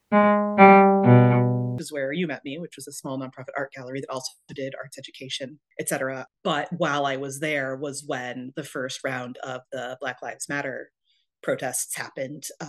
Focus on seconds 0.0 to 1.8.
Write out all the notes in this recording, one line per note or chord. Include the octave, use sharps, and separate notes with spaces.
G#3
G3
B2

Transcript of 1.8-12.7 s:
is where you met me which was a small nonprofit art gallery that also did arts education etc but while i was there was when the first round of the black lives matter protests happened